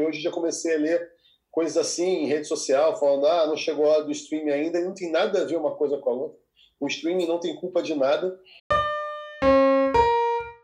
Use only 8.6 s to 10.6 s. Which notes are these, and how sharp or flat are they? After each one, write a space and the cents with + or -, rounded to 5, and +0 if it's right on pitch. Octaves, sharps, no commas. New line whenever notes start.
D5 +30
C#4 -45
A#4 +10